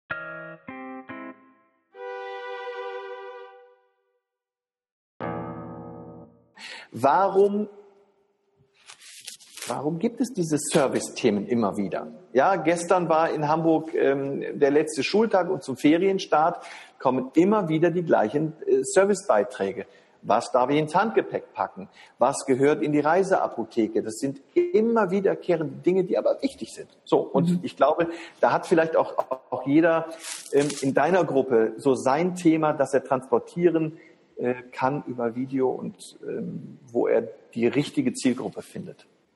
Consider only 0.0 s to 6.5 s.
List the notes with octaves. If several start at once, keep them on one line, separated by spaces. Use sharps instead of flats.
E3 C#5 D#5 F6
C4 G4
G#3 C4 E4
G4 B4
A#1 E2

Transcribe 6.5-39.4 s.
Warum Warum gibt es diese Service-Themen immer wieder? Ja, gestern war in Hamburg ähm, der letzte Schultag und zum Ferienstart kommen immer wieder die gleichen äh, Servicebeiträge. Was darf ich ins Handgepäck packen? Was gehört in die Reiseapotheke? Das sind immer wiederkehrende Dinge, die aber wichtig sind. So, und mhm. ich glaube, da hat vielleicht auch, auch jeder ähm, in deiner Gruppe so sein Thema, das er transportieren äh, kann über Video und ähm, wo er die richtige Zielgruppe findet.